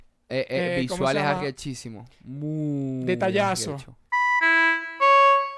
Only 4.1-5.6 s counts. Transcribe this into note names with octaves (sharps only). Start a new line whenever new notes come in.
B5
E4
C#5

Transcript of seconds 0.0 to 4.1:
Eh, eh, Eh, ¿cómo visuales se llama? arrechísimo. Muy Detallazo. arrecho.